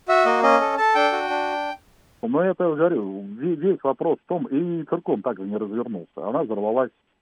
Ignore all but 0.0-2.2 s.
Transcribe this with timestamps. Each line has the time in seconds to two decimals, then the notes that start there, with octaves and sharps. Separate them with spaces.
0.08 F#4 E5
0.26 A#3 D#5
0.43 C#4 D#5
0.61 A4
0.78 A4 A5
0.95 D4 G5
1.12 F#4
1.30 D4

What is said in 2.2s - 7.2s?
Да. Но это, говорю, весь вопрос в том, и циркон также не развернулся. Она взорвалась